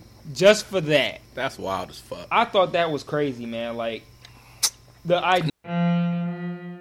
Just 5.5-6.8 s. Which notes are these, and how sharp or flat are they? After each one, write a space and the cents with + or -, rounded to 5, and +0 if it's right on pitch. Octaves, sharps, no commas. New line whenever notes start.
F3 -20
F3 +25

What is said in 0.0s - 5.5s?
just for that. That's wild as fuck. I thought that was crazy, man. Like the idea.